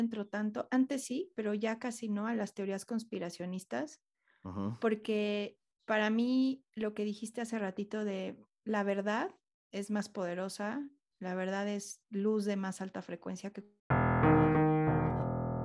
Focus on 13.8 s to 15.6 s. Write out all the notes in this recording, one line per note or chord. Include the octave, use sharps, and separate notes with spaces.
E1
D#3
D#3
E1
E1